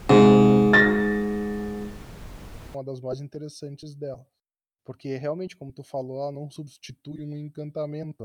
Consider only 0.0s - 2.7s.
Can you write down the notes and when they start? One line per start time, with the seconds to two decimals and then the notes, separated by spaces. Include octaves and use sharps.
0.10 G#2 C3
0.73 A6 A#6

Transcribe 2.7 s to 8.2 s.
uma das mais interessantes dela. Porque realmente, como tu falou, ela não substitui um encantamento